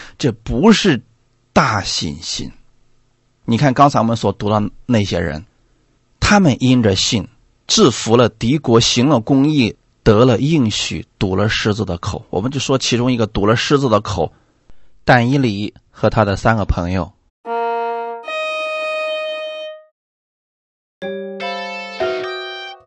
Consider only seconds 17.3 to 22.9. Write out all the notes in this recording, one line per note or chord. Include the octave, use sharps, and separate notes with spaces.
A#3
D#5
G3 C#5 G5
A4 C5 F5 B5
C2 D#4 F#4 B4 E5
G5 D6 D#6 A#6